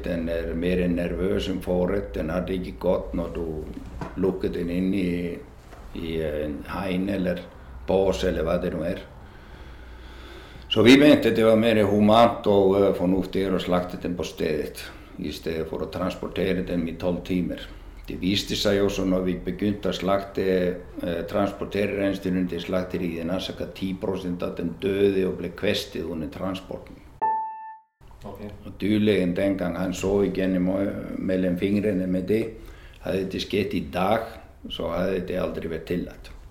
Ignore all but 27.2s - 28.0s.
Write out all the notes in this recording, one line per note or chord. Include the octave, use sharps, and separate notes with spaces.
A5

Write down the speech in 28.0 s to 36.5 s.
Okay. Och dyrlägen den gång han såg igenom eh, mellan fingrarna med det. Hade det skett idag så hade det aldrig varit tillåtet.